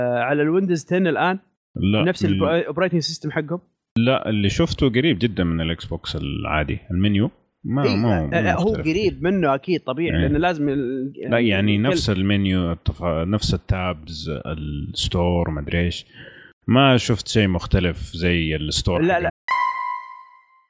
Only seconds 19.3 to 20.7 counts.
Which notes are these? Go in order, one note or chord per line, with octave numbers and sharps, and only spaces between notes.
B5 C6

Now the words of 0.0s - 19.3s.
على ال Windows 10 الآن؟ لا نفس ال operating system حقهم؟ لا اللي شفته قريب جدا من ال Xbox العادي المنيو. ما إيه ما هو قريب منه أكيد طبيعي إيه. لأنه لازم لا يعني نفس المنيو نفس ال tabs ال store ما أدري إيش. ما شفت شيء مختلف زي ال store لا حق لا.